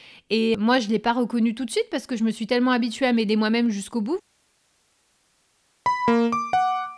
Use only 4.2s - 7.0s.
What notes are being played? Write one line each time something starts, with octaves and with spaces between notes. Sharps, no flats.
B5
A#3
D6
F#5